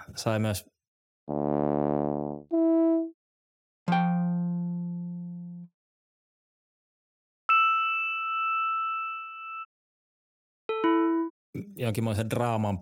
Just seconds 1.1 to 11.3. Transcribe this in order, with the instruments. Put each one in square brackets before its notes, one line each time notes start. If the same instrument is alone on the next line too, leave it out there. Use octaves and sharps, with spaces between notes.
[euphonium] D2
E4
[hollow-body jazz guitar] F3 G5
[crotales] E6 E7
[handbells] A4
E4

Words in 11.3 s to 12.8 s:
jonkinmoisen draaman